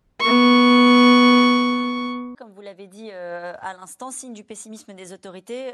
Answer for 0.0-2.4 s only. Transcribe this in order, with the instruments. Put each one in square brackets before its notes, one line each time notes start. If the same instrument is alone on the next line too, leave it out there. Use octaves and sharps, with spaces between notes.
[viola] B3 C#6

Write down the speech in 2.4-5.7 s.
comme vous l'avez dit euh, à l'instant, signe du pessimisme des autorités.